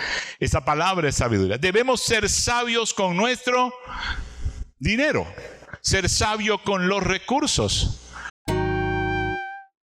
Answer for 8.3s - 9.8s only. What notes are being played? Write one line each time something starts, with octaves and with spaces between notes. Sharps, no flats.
G#1 D#3 F#3 D#4 G5